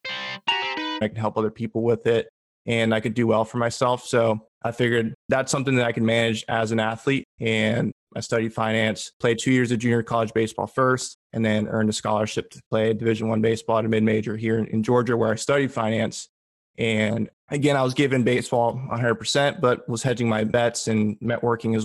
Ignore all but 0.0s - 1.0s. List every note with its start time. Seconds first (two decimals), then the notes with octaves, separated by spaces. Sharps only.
0.05 G3 C5
0.48 F#4 G4 G#5 A#5
0.62 C4
0.77 D#4 B4 B5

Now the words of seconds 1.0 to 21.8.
I could help other people with it and I could do well for myself. So I figured that's something that I could manage as an athlete. And I studied finance, played two years of junior college baseball first, and then earned a scholarship to play Division One baseball at a mid major here in Georgia, where I studied finance. And again, I was given baseball 100%, but was hedging my bets and networking as